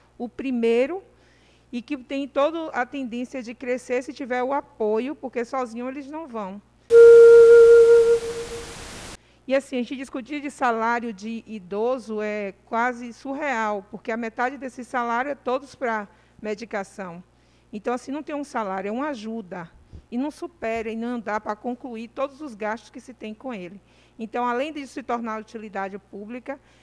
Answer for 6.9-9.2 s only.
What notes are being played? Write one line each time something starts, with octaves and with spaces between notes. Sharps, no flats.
A#4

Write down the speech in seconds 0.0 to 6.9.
o primeiro e que tem toda a tendência de crescer se tiver o apoio, porque sozinhos eles não vão.